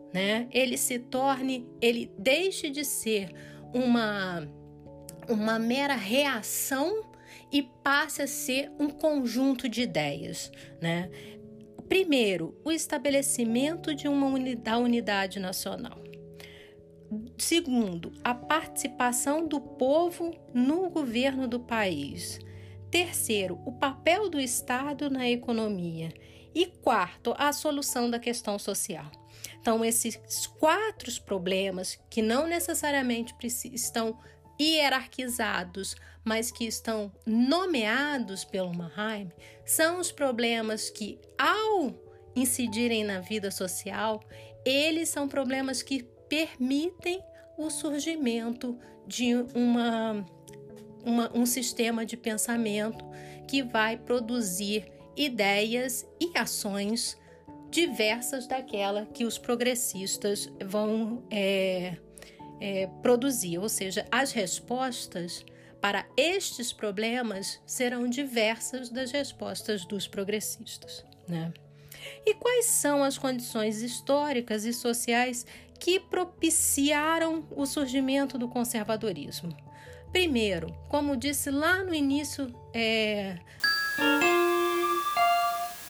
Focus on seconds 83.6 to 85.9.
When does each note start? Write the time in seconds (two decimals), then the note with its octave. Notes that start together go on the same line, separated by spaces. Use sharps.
83.64 E6 G#6
83.98 D4 A#4 C#5
84.21 F4 D6 E7
85.17 F5